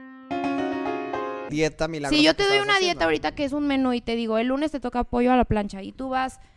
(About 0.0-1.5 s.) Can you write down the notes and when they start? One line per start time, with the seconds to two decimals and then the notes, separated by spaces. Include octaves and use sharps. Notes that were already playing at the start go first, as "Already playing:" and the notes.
Already playing: C4
0.31 C#4 F4
0.44 C#4 F4
0.58 D#4 F#4
0.72 D#4 F#4
0.85 F4 G#4
1.13 G#4 C5